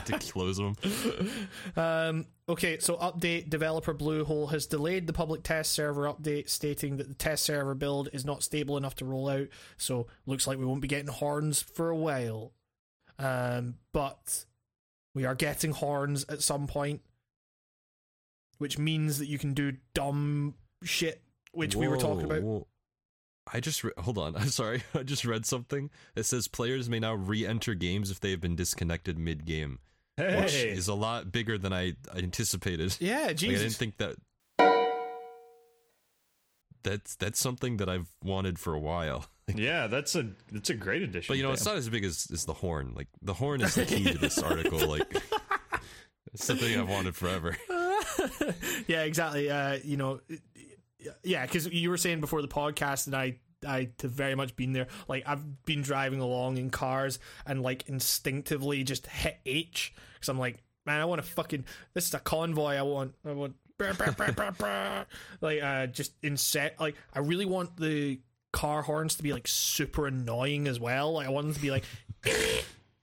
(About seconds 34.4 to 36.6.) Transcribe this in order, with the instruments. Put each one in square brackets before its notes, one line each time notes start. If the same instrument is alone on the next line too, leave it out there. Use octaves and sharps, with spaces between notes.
[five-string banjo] A#4 F#5 B5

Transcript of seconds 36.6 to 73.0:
that's that's something that I've wanted for a while. yeah, that's a that's a great addition. But you know, it's not as big as, as the horn. Like the horn is the key to this article. Like it's something I've wanted forever. yeah, exactly. Uh, you know, yeah, because you were saying before the podcast, and I, I have very much been there. Like I've been driving along in cars and like instinctively just hit H because I'm like, man, I want to fucking. This is a convoy. I want. I want. like uh, just in set. Like I really want the car horns to be like super annoying as well. Like I want them to be like.